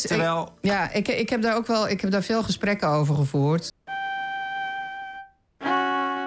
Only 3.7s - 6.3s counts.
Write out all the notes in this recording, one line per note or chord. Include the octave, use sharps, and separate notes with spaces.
G5
C#4 F#4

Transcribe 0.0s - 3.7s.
Terwijl. Ik, ja, ik, ik heb daar ook wel. Ik heb daar veel gesprekken over gevoerd.